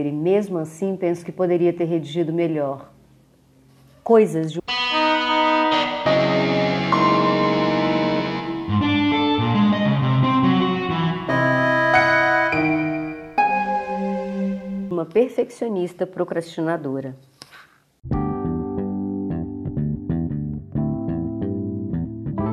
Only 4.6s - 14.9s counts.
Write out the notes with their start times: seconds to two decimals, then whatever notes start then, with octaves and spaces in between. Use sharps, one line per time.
4.68 B3
4.92 D#4
5.29 D#4
5.72 D#3 D4
6.06 C#3 F#3 C4 E4 G#4 D#5
6.92 G#3 A#3 D#4 C6
8.69 G#2
8.81 D4
9.12 A4
9.39 A#2
9.54 G#3
9.73 D#5
9.85 C#3
10.02 C3
10.23 C4
10.43 F#3
10.61 F#4
10.90 E3
11.29 C3 E4 D#5
11.94 F#5 C#7
12.52 D#3 E5 D7
13.38 G3 C5 G#5